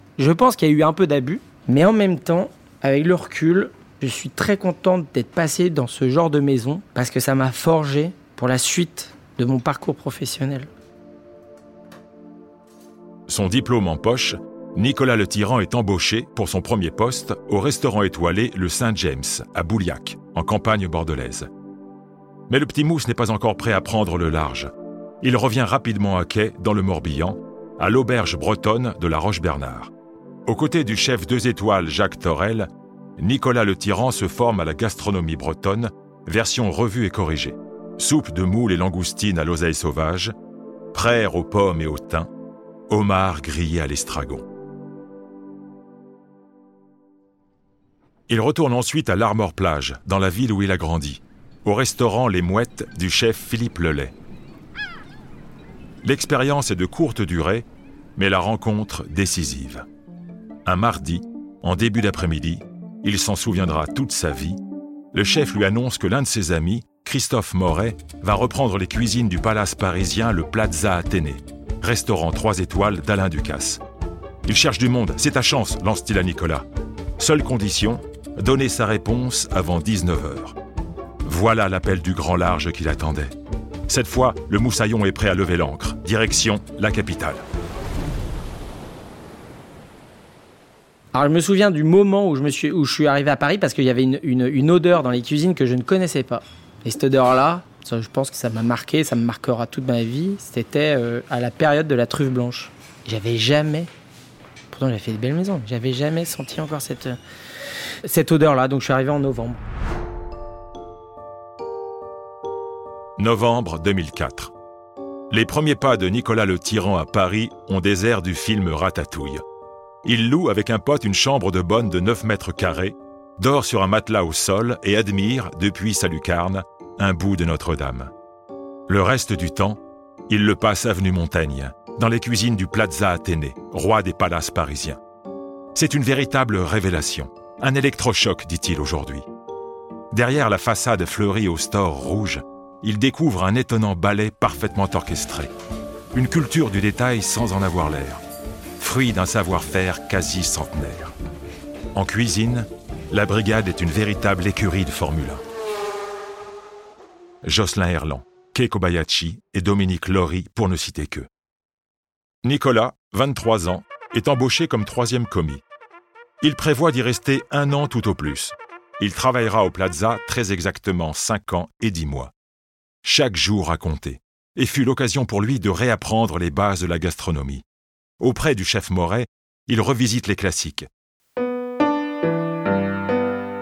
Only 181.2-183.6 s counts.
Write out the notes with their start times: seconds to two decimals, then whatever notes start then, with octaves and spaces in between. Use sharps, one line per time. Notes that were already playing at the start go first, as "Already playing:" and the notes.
181.37 B3
181.80 D4
182.23 E3
182.66 G2
183.09 B3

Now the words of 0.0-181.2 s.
Je pense qu'il y a eu un peu d'abus, mais en même temps, avec le recul, je suis très contente d'être passé dans ce genre de maison parce que ça m'a forgé pour la suite de mon parcours professionnel. Son diplôme en poche, Nicolas Le Tyran est embauché pour son premier poste au restaurant étoilé Le Saint-James à Bouliac, en campagne bordelaise. Mais le petit mousse n'est pas encore prêt à prendre le large. Il revient rapidement à quai dans le Morbihan, à l'auberge bretonne de la Roche-Bernard. Aux côtés du chef deux étoiles Jacques Torel, Nicolas Le Tyran se forme à la gastronomie bretonne, version revue et corrigée. Soupe de moules et langoustines à l'oseille sauvage, praire aux pommes et au thym, homard grillé à l'estragon. Il retourne ensuite à l'Armor Plage, dans la ville où il a grandi, au restaurant Les Mouettes du chef Philippe Lelay. L'expérience est de courte durée, mais la rencontre décisive. Un mardi, en début d'après-midi, il s'en souviendra toute sa vie, le chef lui annonce que l'un de ses amis, Christophe Moret, va reprendre les cuisines du palace parisien le Plaza Athénée, restaurant 3 étoiles d'Alain Ducasse. Il cherche du monde, c'est ta chance, lance-t-il à Nicolas. Seule condition, donner sa réponse avant 19h. Voilà l'appel du grand large qu'il attendait. Cette fois, le moussaillon est prêt à lever l'ancre. Direction la capitale. Alors je me souviens du moment où je, me suis, où arrivé à Paris parce qu'il y avait une, odeur dans les cuisines que je ne connaissais pas. Et cette odeur-là, je pense que ça m'a marqué, ça me marquera toute ma vie. C'était euh, à la période de la truffe blanche. J'avais jamais, pourtant j'ai fait de belles maisons, j'avais jamais senti encore cette, cette odeur-là. Donc je suis arrivé en novembre. Novembre 2004. Les premiers pas de Nicolas le Tyran à Paris ont des airs du film Ratatouille. Il loue avec un pote une chambre de bonne de 9 mètres carrés, dort sur un matelas au sol et admire, depuis sa lucarne, un bout de Notre-Dame. Le reste du temps, il le passe avenue Montaigne, dans les cuisines du Plaza Athénée, roi des palaces parisiens. C'est une véritable révélation, un électrochoc, dit-il aujourd'hui. Derrière la façade fleurie au store rouge, il découvre un étonnant ballet parfaitement orchestré, une culture du détail sans en avoir l'air fruit d'un savoir-faire quasi centenaire. En cuisine, la brigade est une véritable écurie de Formule 1. Jocelyn Erland, Kei Kobayashi et Dominique Lori pour ne citer que. Nicolas, 23 ans, est embauché comme troisième commis. Il prévoit d'y rester un an tout au plus. Il travaillera au Plaza très exactement 5 ans et 10 mois. Chaque jour a compté, et fut l'occasion pour lui de réapprendre les bases de la gastronomie. Auprès du chef Moret, il revisite les classiques,